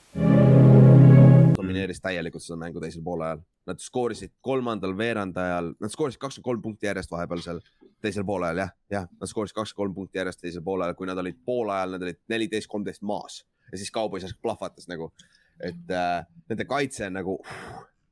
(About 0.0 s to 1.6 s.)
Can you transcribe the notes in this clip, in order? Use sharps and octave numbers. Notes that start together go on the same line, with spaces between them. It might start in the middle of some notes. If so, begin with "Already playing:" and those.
E2 C3 E3 G#3 C#4 D5
C#5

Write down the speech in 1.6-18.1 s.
domineeris täielikult seda mängu teisel poolajal. nad skoorisid kolmandal veerandajal, nad skoorisid kakskümmend kolm punkti järjest vahepeal seal teisel poolajal jah, jah, nad skoorisid kakskümmend kolm punkti järjest teisel poolajal, kui nad olid poolajal, nad olid neliteist, kolmteist maas ja siis Cowboys plahvatas nagu, et äh, nende kaitse on nagu uh,,